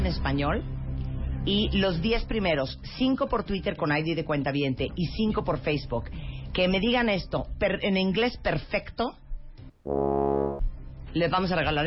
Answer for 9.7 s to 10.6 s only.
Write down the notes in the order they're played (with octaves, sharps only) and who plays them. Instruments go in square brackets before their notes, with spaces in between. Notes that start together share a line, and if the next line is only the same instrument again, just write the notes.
[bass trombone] C#2